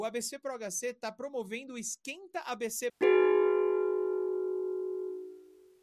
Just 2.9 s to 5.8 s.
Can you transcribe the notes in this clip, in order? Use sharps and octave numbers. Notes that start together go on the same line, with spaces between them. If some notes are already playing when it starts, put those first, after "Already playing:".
D#4 F#4 G#4 B4